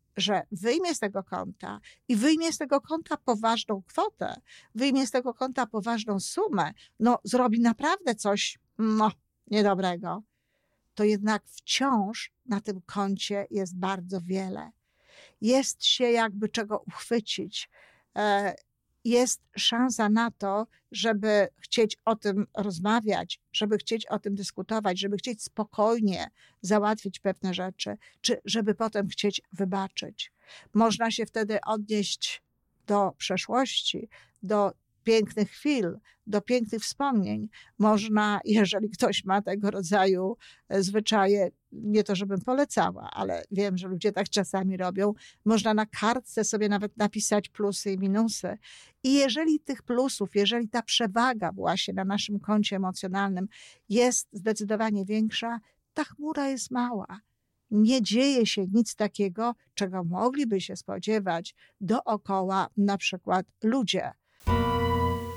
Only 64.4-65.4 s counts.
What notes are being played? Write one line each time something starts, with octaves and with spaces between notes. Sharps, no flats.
F2 B2 A#3 B5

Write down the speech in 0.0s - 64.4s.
że wyjmie z tego konta i wyjmie z tego konta poważną kwotę, wyjmie z tego konta poważną sumę, no zrobi naprawdę coś, no, niedobrego, to jednak wciąż na tym koncie jest bardzo wiele. Jest się jakby czego uchwycić. Jest szansa na to, żeby chcieć o tym rozmawiać, żeby chcieć o tym dyskutować, żeby chcieć spokojnie załatwić pewne rzeczy, czy żeby potem chcieć wybaczyć. Można się wtedy odnieść do przeszłości, do pięknych chwil, do pięknych wspomnień. Można, jeżeli ktoś ma tego rodzaju e, zwyczaje, nie to żebym polecała, ale wiem, że ludzie tak czasami robią, można na kartce sobie nawet napisać plusy i minusy. I jeżeli tych plusów, jeżeli ta przewaga właśnie na naszym koncie emocjonalnym jest zdecydowanie większa, ta chmura jest mała nie dzieje się nic takiego, czego mogliby się spodziewać dookoła na przykład ludzie.